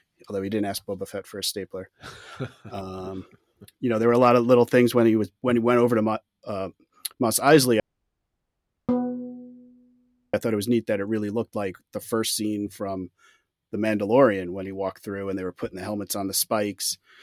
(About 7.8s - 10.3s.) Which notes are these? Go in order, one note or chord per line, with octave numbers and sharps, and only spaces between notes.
B3